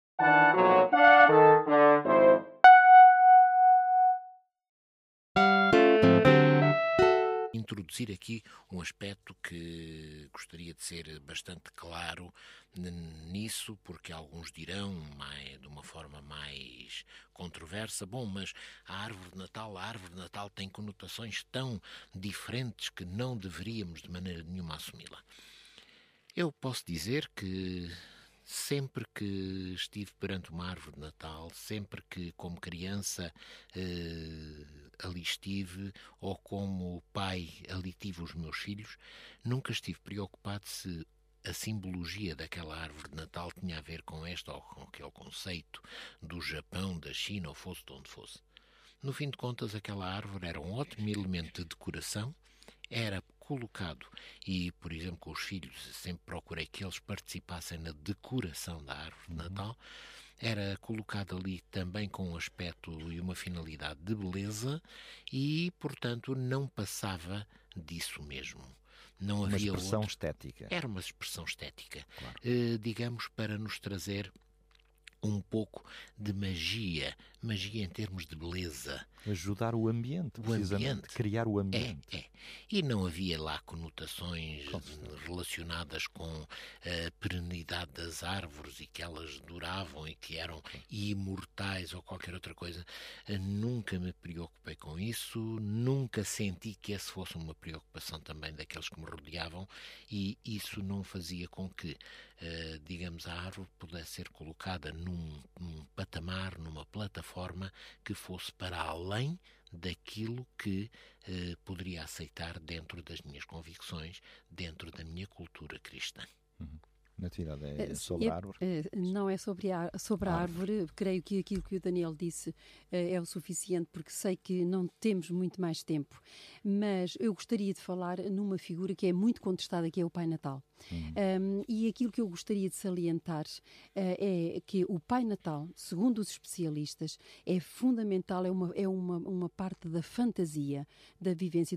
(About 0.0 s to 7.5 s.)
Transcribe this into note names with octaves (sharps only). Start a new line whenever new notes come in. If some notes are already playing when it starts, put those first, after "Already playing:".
D#3 E3 D4 F#5 A5
B1 A#2 F3 F#3
D4 F5 F#5
D#3 A4 A5
D3
G#1 F2 E4 C5
F#5
G3 F5 F#5
A3 C#4 F4
G#2 F3 C4
D3 F#3 C4 G4
E5
F#4 A4